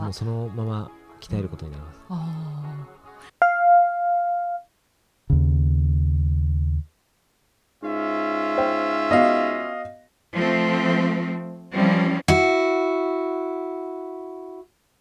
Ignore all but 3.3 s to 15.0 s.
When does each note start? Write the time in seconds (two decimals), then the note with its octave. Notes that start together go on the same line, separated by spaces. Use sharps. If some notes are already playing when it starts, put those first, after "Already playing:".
3.42 F5
5.30 D#2 C#3
7.83 G#2 C#4 F4 E5
8.58 C5 G5
9.11 B3 F#4 D#5 F5
10.34 F3 A3 C4
11.72 E3 F3 G3 C4 C#4
12.28 E4 F#4